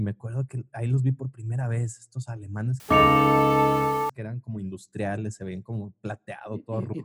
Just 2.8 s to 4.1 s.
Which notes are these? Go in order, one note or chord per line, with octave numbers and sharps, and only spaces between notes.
C#2 D#4 A4 D6 C#7 F7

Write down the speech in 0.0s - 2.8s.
me acuerdo que ahí los vi por primera vez, estos alemanes